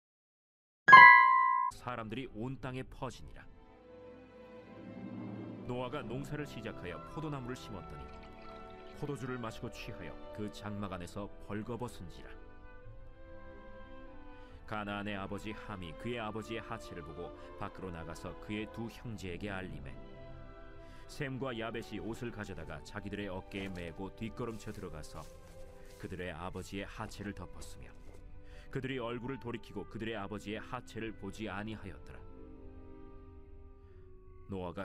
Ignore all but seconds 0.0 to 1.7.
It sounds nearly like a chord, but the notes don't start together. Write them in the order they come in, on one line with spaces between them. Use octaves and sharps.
G#6 C6 B5 B6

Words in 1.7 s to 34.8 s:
사람들이 온 땅에 퍼지니라. 노아가 농사를 시작하여 포도나무를 심었더니 포도주를 마시고 취하여 그 장막 안에서 벌거벗은지라 가나안의 아버지 함이 그의 아버지의 하체를 보고 밖으로 나가서 그의 두 형제에게 알림해 셈과 야벳이 옷을 가져다가 자기들의 어깨에 메고 뒷걸음쳐 들어가서 그들의 아버지의 하체를 덮었으며 그들이 얼굴을 돌이키고 그들의 아버지의 하체를 보지 아니하였더라. 노아가